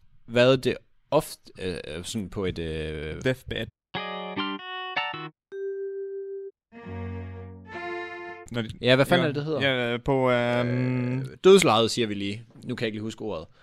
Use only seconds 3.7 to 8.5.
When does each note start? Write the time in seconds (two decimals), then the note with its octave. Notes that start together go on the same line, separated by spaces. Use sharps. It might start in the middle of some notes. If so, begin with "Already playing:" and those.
3.95 F#3 G#4 D5 D#5
4.36 G3 D4 G4 C6 F6
4.59 F#4
4.97 D5 F#5 A5 A#5 E6
5.14 D#3 F4 F#4 E6
5.52 G4
6.77 F#2 A#3
7.70 F4 A4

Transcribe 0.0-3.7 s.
hvad det ofte, øh, sådan på et, øh, Deathbed.